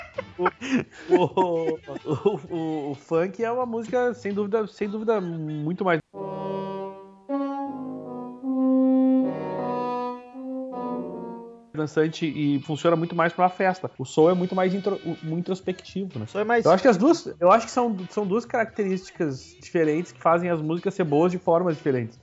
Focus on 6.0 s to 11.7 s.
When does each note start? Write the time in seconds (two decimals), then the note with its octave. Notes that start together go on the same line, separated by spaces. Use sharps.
6.14 G2 D#3 F#3 G3
7.30 C#4
7.67 G#2 D#3 F#3 C4
8.05 B3
8.44 C4
9.20 G2 D#3 F#3
9.58 B3
10.34 C4
10.72 F2 D3 F#3 B3
11.10 A#3